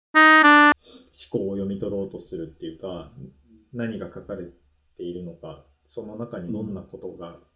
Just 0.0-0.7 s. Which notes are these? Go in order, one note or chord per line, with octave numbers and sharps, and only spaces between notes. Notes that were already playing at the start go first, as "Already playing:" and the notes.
D#4
D4